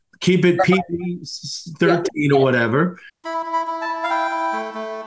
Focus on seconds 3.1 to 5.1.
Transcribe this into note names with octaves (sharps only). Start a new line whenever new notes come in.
E4 B5
E4
B5
E4
A5
E4
F5
E4 G5
E4
A3
A3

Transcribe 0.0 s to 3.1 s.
keep it PG 13 yeah. or whatever.